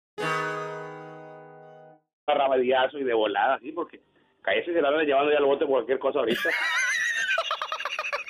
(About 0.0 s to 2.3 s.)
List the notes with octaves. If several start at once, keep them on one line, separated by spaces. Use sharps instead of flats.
D#3 B3 G#4